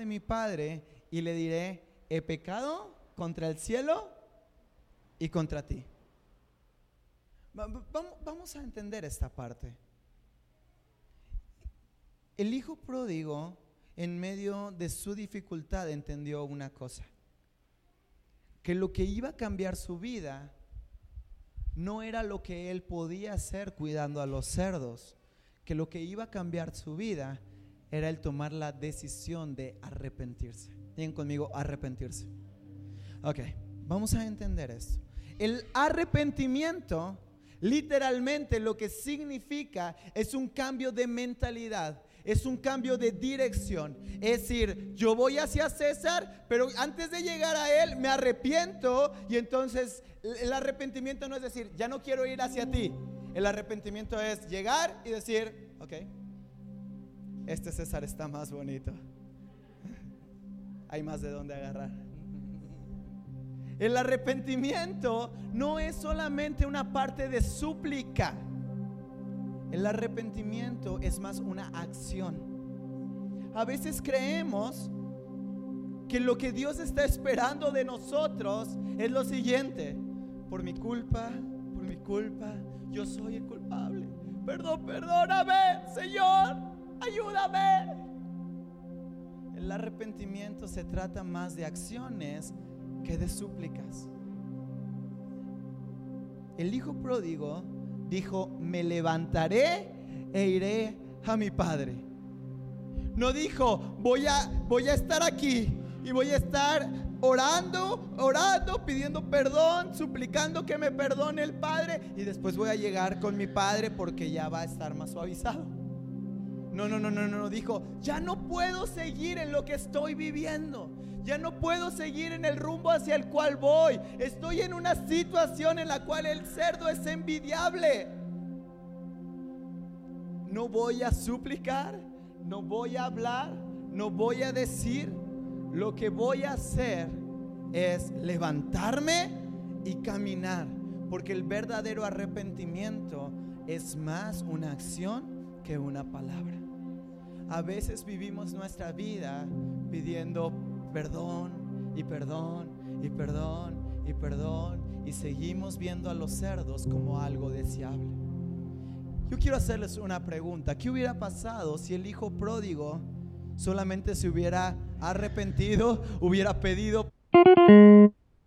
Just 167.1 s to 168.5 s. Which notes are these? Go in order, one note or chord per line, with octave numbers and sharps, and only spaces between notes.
F4
F#4
F4
G#3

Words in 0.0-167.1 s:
mi padre y le diré, he pecado contra el cielo y contra ti. Vamos a entender esta parte. El hijo pródigo, en medio de su dificultad, entendió una cosa, que lo que iba a cambiar su vida no era lo que él podía hacer cuidando a los cerdos, que lo que iba a cambiar su vida era el tomar la decisión de arrepentirse. Digan conmigo, arrepentirse. Ok, vamos a entender esto. El arrepentimiento literalmente lo que significa es un cambio de mentalidad es un cambio de dirección. Es decir, yo voy hacia César, pero antes de llegar a él me arrepiento y entonces el arrepentimiento no es decir, ya no quiero ir hacia ti. El arrepentimiento es llegar y decir, ok, este César está más bonito. Hay más de dónde agarrar. El arrepentimiento no es solamente una parte de súplica. El arrepentimiento es más una acción. A veces creemos que lo que Dios está esperando de nosotros es lo siguiente. Por mi culpa, por mi culpa, yo soy el culpable. Perdón, perdóname, Señor, ayúdame. El arrepentimiento se trata más de acciones que de súplicas. El hijo pródigo dijo, me levantaré e iré a mi padre. No dijo, voy a, voy a estar aquí y voy a estar orando, orando, pidiendo perdón, suplicando que me perdone el Padre y después voy a llegar con mi Padre porque ya va a estar más suavizado. No, no, no, no, no, dijo, ya no puedo seguir en lo que estoy viviendo. Ya no puedo seguir en el rumbo hacia el cual voy. Estoy en una situación en la cual el cerdo es envidiable. No voy a suplicar, no voy a hablar, no voy a decir. Lo que voy a hacer es levantarme y caminar. Porque el verdadero arrepentimiento es más una acción que una palabra. A veces vivimos nuestra vida pidiendo perdón y perdón y perdón y perdón y seguimos viendo a los cerdos como algo deseable. Yo quiero hacerles una pregunta. ¿Qué hubiera pasado si el hijo pródigo solamente se hubiera arrepentido, hubiera pedido